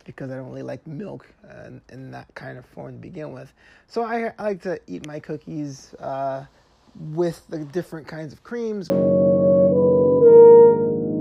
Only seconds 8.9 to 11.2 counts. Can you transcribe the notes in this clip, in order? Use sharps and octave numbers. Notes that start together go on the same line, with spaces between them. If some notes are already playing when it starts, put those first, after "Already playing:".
Already playing: F#1 F#2 D#3 C#5
B4
A#1 G#2 D#3 A#4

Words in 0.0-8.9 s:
because I don't really like milk in, in, that kind of form to begin with. So I, I like to eat my cookies uh, with the different kinds of creams.